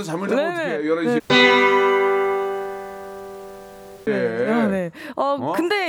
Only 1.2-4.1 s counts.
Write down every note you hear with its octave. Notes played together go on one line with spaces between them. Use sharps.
G3 B3